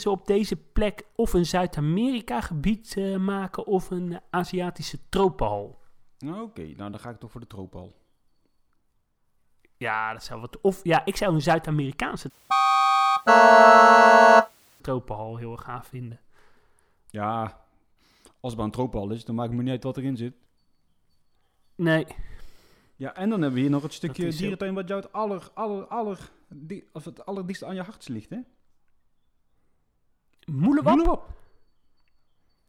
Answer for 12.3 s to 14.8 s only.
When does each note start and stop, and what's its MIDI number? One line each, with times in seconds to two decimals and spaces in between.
12.51 13.16 79
12.51 13.16 85
12.51 13.16 87
13.27 14.39 57
13.27 14.39 58
13.27 14.39 73
13.27 14.39 76
13.27 14.39 88
13.27 14.39 90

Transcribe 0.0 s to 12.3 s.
ze op deze plek of een Zuid-Amerika gebied uh, maken of een Aziatische tropenhal. Oké, okay, nou dan ga ik toch voor de tropenhal. Ja, dat zou wat. Of ja, ik zou een Zuid-Amerikaanse